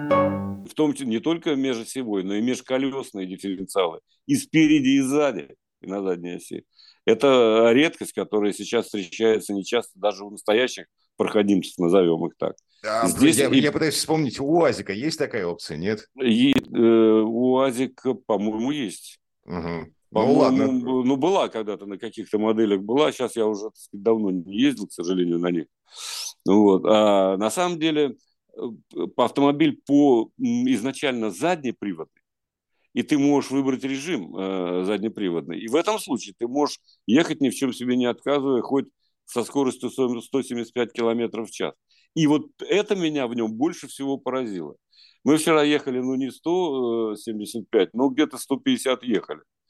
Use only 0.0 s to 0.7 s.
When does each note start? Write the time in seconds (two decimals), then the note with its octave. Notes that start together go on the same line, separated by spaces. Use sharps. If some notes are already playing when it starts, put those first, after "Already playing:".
Already playing: D3
0.10 G2 C#5